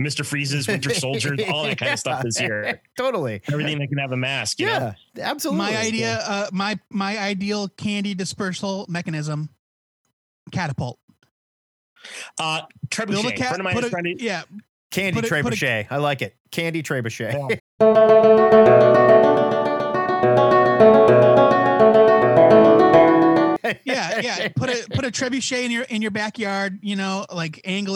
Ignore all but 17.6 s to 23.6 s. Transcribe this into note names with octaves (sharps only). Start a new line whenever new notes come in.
A3
A3
A3
A3
F#4
A3
B2
D4
F#4
A3
D4
D4
D4
D4
D4
F#4
F#4
B2
C#4
F#4
F#4
A3
C#4
B2
C#4
C#4
F#4
C#4
A3
A3
F#4
B2
E3
A3
D4
F#4
E3
F#4
F#4
D4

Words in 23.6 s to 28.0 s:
yeah, yeah. Put a put a trebuchet in your in your backyard. You know, like angle